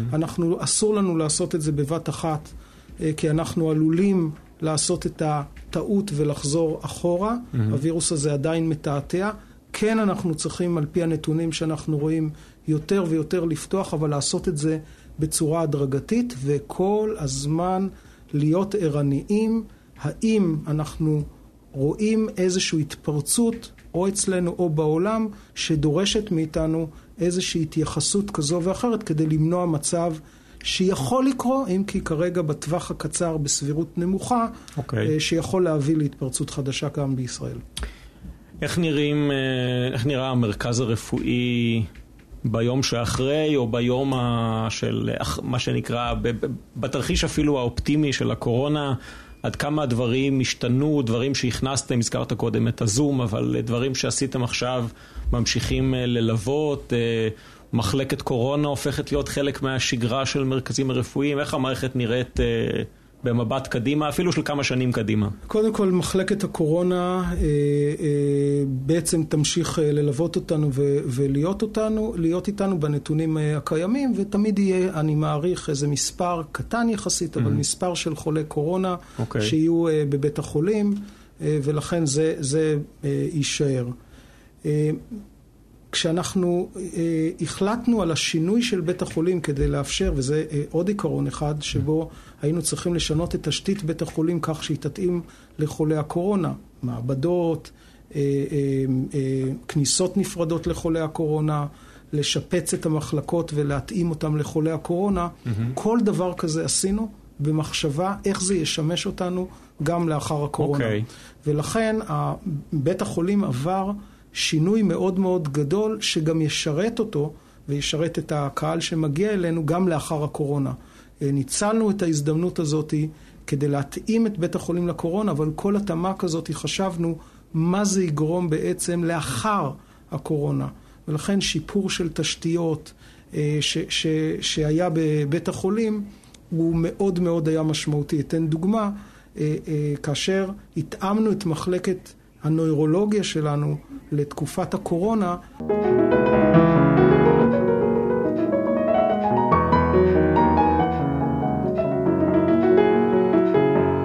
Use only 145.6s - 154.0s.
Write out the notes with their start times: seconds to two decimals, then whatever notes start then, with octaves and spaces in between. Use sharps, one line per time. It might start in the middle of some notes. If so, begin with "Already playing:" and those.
Already playing: D#2
145.69 G#3 G#4
145.84 F#4
145.90 B2
145.98 E4
146.11 C#2 B4
146.26 B4
146.33 C#2
146.41 D#4
146.54 E3 E4
146.76 C#3
146.97 D#2 F#4
147.11 G#4
147.18 D#2
147.25 A#4
147.39 A#2 B4
147.53 C#5
147.60 F#3
147.68 A#4
147.81 A#2 G#4
147.95 A#4
148.03 F#3
148.10 B4
148.24 A#2 D#4
148.38 E4
148.45 G#3
148.52 C#5
148.66 A#2 C#5
148.77 D#5
148.88 G#3 E5
148.94 F#5
148.98 E5
149.10 G#3 F#5
149.24 G#5
149.31 B2
149.37 A#5
149.51 E2 C#6
149.72 E2 B5
149.93 F#3
150.15 D#3
150.36 D#2 A#5
150.57 D#2 G#5
150.79 E3 F#5
150.99 C#3
151.21 D#2 G#5
151.42 G#3 F#5
151.63 F#3 D#5
151.78 E5
151.84 C#3
151.91 F#4
152.06 F#2 E4
152.20 D#4
152.28 F#2
152.34 E4
152.48 A#2 E4
152.63 F#4
152.70 F#3
152.77 G#4
152.91 A#2
153.12 F#3
153.33 F#3 E4
153.54 C#3 G#4
153.76 F#2